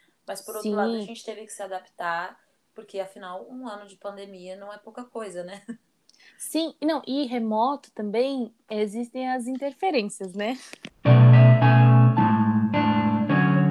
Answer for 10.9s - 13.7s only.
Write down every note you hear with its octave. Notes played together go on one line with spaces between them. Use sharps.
B2 A3 C#4 D5
E5
B2 A3 C#4 G#5
A2 G#3 D4 A5
A2 G#3 D4
D3 F#3 C#4 C#5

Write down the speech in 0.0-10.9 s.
Mas por outro Sim. lado, a gente teve que se adaptar, porque afinal, um ano de pandemia não é pouca coisa, né? Sim, não, e remoto também existem as interferências, né?